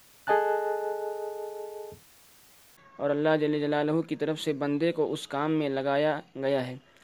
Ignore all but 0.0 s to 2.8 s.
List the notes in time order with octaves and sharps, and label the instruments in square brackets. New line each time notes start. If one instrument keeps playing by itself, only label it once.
[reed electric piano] G#4 A4 D#5 G#5 A5 F#6